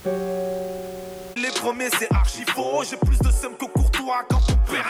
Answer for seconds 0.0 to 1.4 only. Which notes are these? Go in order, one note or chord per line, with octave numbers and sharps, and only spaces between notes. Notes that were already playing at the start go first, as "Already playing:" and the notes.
F#3 G4 C#5